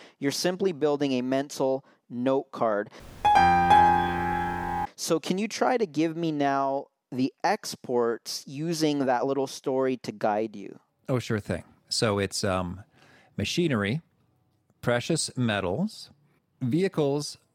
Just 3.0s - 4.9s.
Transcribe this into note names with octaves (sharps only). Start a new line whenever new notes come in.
G#5
F2 G5
F2 G#5